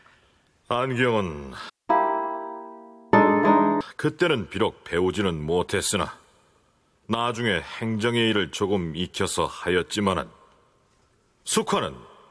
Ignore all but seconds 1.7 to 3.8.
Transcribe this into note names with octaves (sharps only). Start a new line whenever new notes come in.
A#3 E4 G4
G#3 D4 D#4 A4
E3 G#3 D4 D#4